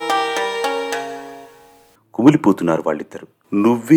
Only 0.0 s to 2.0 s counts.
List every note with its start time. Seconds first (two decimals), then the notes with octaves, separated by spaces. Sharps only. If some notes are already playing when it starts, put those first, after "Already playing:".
Already playing: E3 A#4
0.10 G4
0.36 G3
0.64 C#4
0.92 C#3